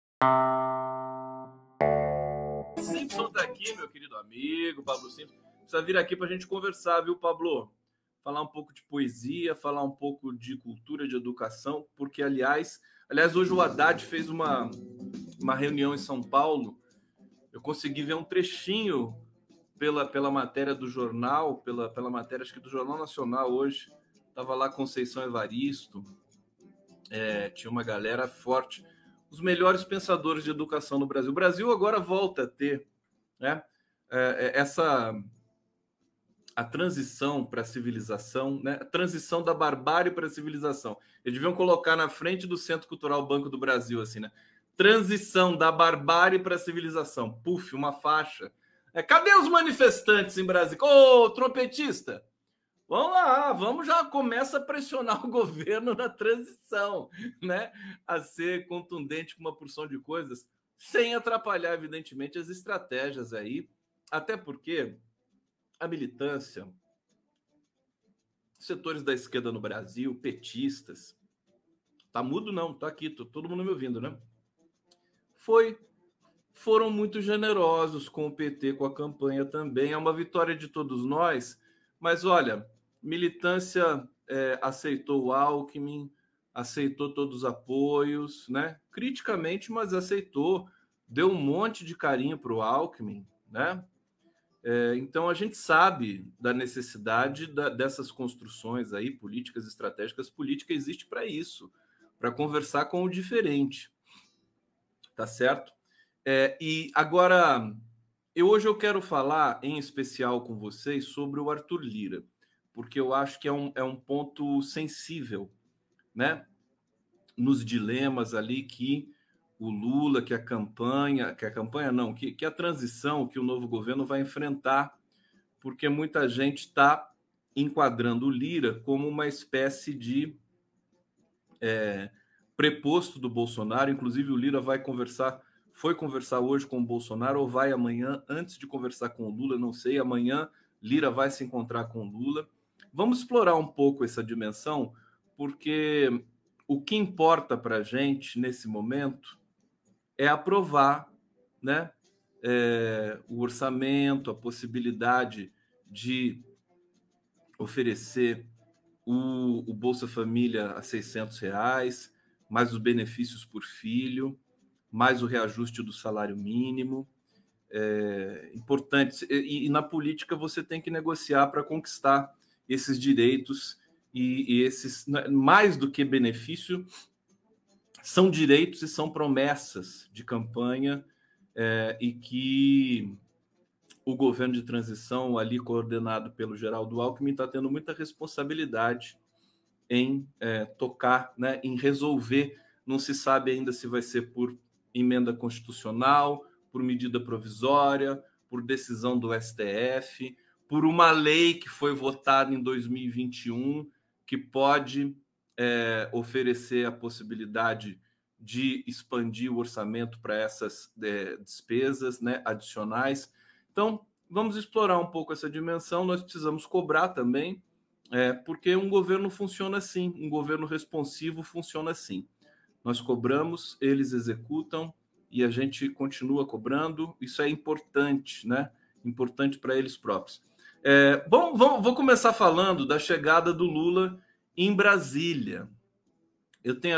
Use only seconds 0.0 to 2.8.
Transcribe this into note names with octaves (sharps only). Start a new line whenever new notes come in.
C3
D2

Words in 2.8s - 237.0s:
Simpson tá aqui, meu querido amigo. Pablo Simpson, precisa vir aqui para a gente conversar, viu, Pablo? Falar um pouco de poesia, falar um pouco de cultura, de educação, porque, aliás, aliás, hoje o Haddad fez uma, uma reunião em São Paulo eu consegui ver um trechinho pela, pela matéria do jornal, pela, pela matéria acho que do Jornal Nacional hoje. Estava lá Conceição Evaristo, é, tinha uma galera forte. Os melhores pensadores de educação no Brasil. O Brasil agora volta a ter né, é, é essa a transição para a civilização, né? a transição da barbárie para a civilização. Eles deviam colocar na frente do Centro Cultural Banco do Brasil, assim, né? Transição da barbárie para a civilização. Puf, uma faixa. É, cadê os manifestantes em Brasília? Ô, trompetista! Vamos lá, vamos já começa a pressionar o governo na transição, né? A ser contundente com uma porção de coisas, sem atrapalhar, evidentemente, as estratégias aí. Até porque a militância, setores da esquerda no Brasil, petistas, tá mudo não, tá aqui, tô todo mundo me ouvindo, né? foi foram muito generosos com o PT, com a campanha também. É uma vitória de todos nós. Mas olha, militância é, aceitou o Alckmin, aceitou todos os apoios, né? Criticamente, mas aceitou, deu um monte de carinho para o Alckmin, né? É, então a gente sabe da necessidade da, dessas construções aí, políticas estratégicas. Política existe para isso, para conversar com o diferente tá certo? É, e agora, eu hoje eu quero falar em especial com vocês sobre o Arthur Lira, porque eu acho que é um, é um ponto sensível, né? Nos dilemas ali que o Lula, que a campanha, que a campanha não, que, que a transição que o novo governo vai enfrentar, porque muita gente está enquadrando o Lira como uma espécie de é, preposto do Bolsonaro. Inclusive, o Lira vai conversar, foi conversar hoje com o Bolsonaro, ou vai amanhã, antes de conversar com o Lula, não sei. Amanhã, Lira vai se encontrar com o Lula. Vamos explorar um pouco essa dimensão, porque o que importa para a gente nesse momento é aprovar né, é, o orçamento, a possibilidade de oferecer o, o Bolsa Família a 600 reais, mais os benefícios por filho, mais o reajuste do salário mínimo. É importante. E, e na política você tem que negociar para conquistar esses direitos e, e esses, né, mais do que benefício, são direitos e são promessas de campanha é, e que o governo de transição, ali coordenado pelo Geraldo Alckmin, está tendo muita responsabilidade em é, tocar, né, em resolver. Não se sabe ainda se vai ser por emenda constitucional, por medida provisória, por decisão do STF, por uma lei que foi votada em 2021 que pode é, oferecer a possibilidade de expandir o orçamento para essas é, despesas né, adicionais. Então, vamos explorar um pouco essa dimensão. Nós precisamos cobrar também, é, porque um governo funciona assim, um governo responsivo funciona assim. Nós cobramos, eles executam e a gente continua cobrando. Isso é importante, né? Importante para eles próprios. É, bom, vou, vou começar falando da chegada do Lula em Brasília. Eu tenho